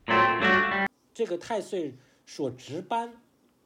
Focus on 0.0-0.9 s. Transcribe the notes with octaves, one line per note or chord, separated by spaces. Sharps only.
A#2 F#3 A3 C4
G2 F#3 A3 D4 F#4
G3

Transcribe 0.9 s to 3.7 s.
这个太岁所值班，